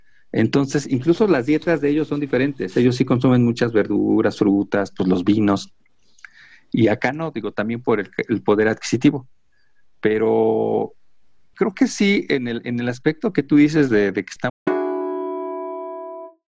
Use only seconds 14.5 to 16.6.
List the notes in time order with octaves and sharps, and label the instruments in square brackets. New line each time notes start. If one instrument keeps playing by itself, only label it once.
[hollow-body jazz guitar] D4 E4 F#4 G#4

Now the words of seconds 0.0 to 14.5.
Entonces, incluso las dietas de ellos son diferentes. Ellos sí consumen muchas verduras, frutas, pues los vinos. Y acá no, digo, también por el, el poder adquisitivo. Pero creo que sí, en el, en el aspecto que tú dices de, de que está